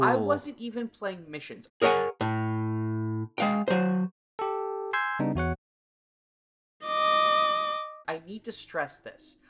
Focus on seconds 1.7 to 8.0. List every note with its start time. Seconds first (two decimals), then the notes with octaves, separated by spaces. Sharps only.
1.82 G#4 A#4 C#5 D#5 F#5 G#5
2.21 A2
3.38 G#3 F5 G5
3.68 F#3 C5
4.39 G4 A4
4.93 G#5 C6 E6 G6 G#6
5.19 C#3 G3 B3 D4 D#4
5.35 E2 F#4 C#5 F#5
6.86 D#5 D6